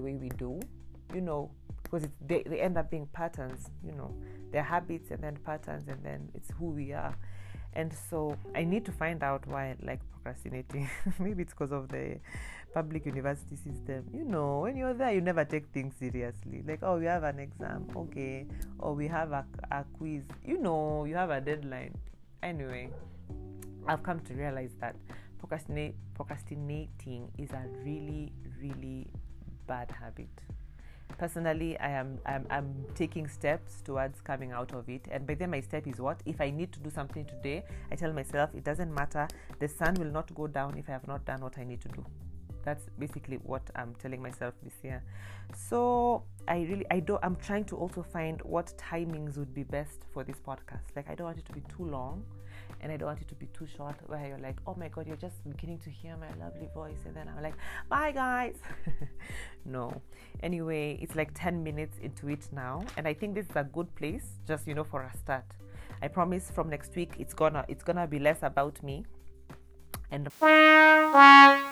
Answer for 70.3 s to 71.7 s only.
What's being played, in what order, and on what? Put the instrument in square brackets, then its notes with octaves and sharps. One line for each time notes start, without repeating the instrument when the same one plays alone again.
[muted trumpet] D#4
C#4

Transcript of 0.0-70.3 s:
way we do. You know, because they, they end up being patterns. You know, they're habits and then patterns, and then it's who we are and so i need to find out why i like procrastinating. Maybe it's because of the public university system. You know when you're there you never take things seriously. Like oh we have an exam okay. Or we have a, a quiz. You know you have a deadline. Anyway i've come to realize that procrastinate, procrastinating is a really really bad habit personally i am I'm, I'm taking steps towards coming out of it. And by then my step is what? If i need to do something today i tell myself it doesn't matter. The sun will not go down if i have not done what i need to do that's basically what i'm telling myself this year. So i really i don't i'm trying to also find what timings would be best for this podcast. Like i don't want it to be too long and i don't want it to be too short where you're like oh my god you're just beginning to hear my lovely voice. And then i'm like bye guys. No. Anyway it's like 10 minutes into it now and i think this is a good place just you know for a start. I promise from next week it's gonna it's gonna be less about me and